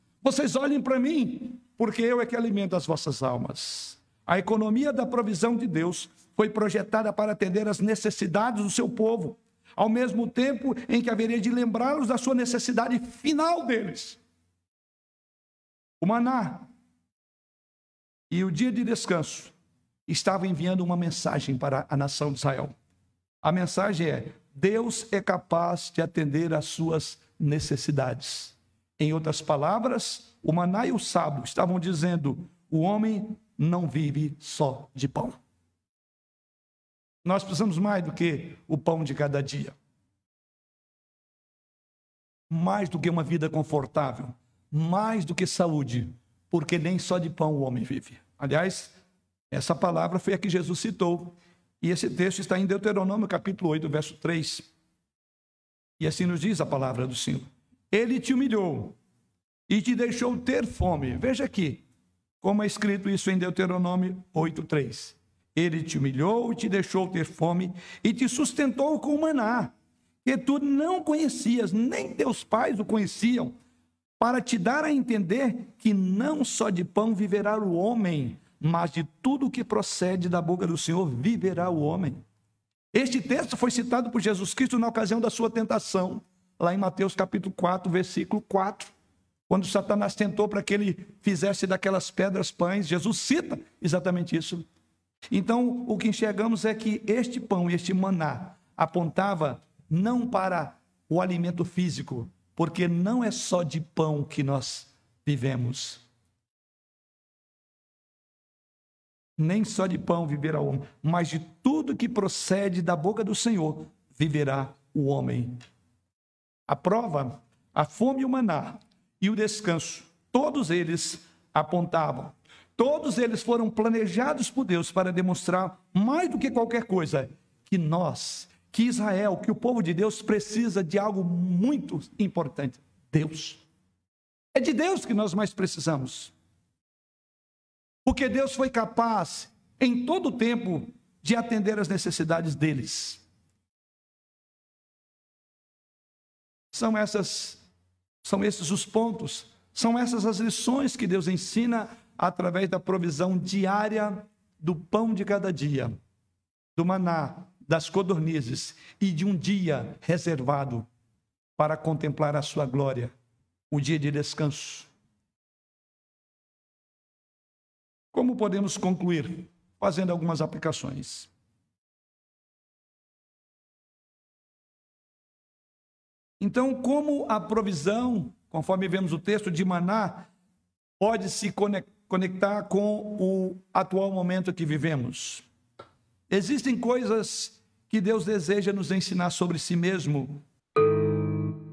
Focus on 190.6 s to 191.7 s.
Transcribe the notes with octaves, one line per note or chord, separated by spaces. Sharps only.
G#2 D#3 E4 A4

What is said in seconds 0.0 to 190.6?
Vocês olhem para mim, porque eu é que alimento as vossas almas. A economia da provisão de Deus foi projetada para atender às necessidades do seu povo, ao mesmo tempo em que haveria de lembrá-los da sua necessidade final deles. O maná e o dia de descanso estavam enviando uma mensagem para a nação de Israel. A mensagem é: Deus é capaz de atender às suas necessidades. Em outras palavras, o maná e o sábio estavam dizendo: o homem não vive só de pão. Nós precisamos mais do que o pão de cada dia. Mais do que uma vida confortável, mais do que saúde, porque nem só de pão o homem vive. Aliás, essa palavra foi a que Jesus citou. E esse texto está em Deuteronômio capítulo 8, verso 3. E assim nos diz a palavra do Senhor. Ele te humilhou e te deixou ter fome. Veja aqui, como é escrito isso em Deuteronômio 8:3. Ele te humilhou e te deixou ter fome e te sustentou com maná, que tu não conhecias, nem teus pais o conheciam, para te dar a entender que não só de pão viverá o homem, mas de tudo que procede da boca do Senhor viverá o homem. Este texto foi citado por Jesus Cristo na ocasião da sua tentação lá em Mateus capítulo 4, versículo 4. Quando Satanás tentou para que ele fizesse daquelas pedras pães, Jesus cita exatamente isso. Então, o que enxergamos é que este pão, este maná, apontava não para o alimento físico, porque não é só de pão que nós vivemos. Nem só de pão viverá o homem, mas de tudo que procede da boca do Senhor viverá o homem. A prova, a fome humana e o descanso, todos eles apontavam. Todos eles foram planejados por Deus para demonstrar, mais do que qualquer coisa, que nós, que Israel, que o povo de Deus precisa de algo muito importante: Deus. É de Deus que nós mais precisamos. Porque Deus foi capaz, em todo o tempo, de atender às necessidades deles. São essas são esses os pontos, são essas as lições que Deus ensina através da provisão diária do pão de cada dia, do maná, das codornizes e de um dia reservado para contemplar a sua glória, o dia de descanso. Como podemos concluir? Fazendo algumas aplicações. Então, como a provisão, conforme vemos o texto de Maná, pode se conectar com o atual momento que vivemos? Existem coisas que Deus deseja nos ensinar sobre si mesmo